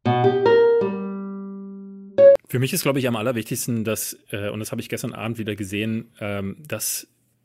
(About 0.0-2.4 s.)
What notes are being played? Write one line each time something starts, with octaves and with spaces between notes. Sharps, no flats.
B2
G4
A#4
G3
C#5